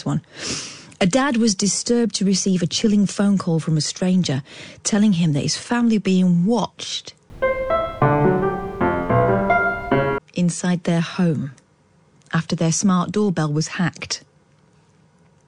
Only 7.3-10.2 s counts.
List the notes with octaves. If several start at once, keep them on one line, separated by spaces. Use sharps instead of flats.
C5
E5
D3
F#3
G4
F2
B1
G3
F5
C#3